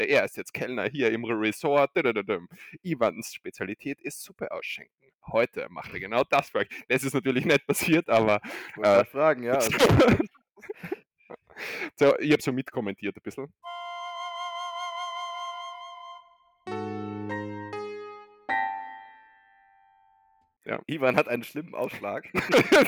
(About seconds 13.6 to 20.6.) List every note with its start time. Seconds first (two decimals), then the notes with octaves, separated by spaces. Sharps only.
13.64 F5 B5 C6
16.67 G#2 F#4 A4
17.29 C5 A#5 A#6
17.73 G#4
18.49 G5 A5 A#6 B6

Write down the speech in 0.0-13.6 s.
Er ist jetzt Kellner hier im Resort. Ivans Spezialität ist super Suppe ausschenken. Heute macht er genau das euch. Das ist natürlich nicht passiert, aber. Äh, fragen, ja. Also. so, ich habe so mitkommentiert ein bisschen.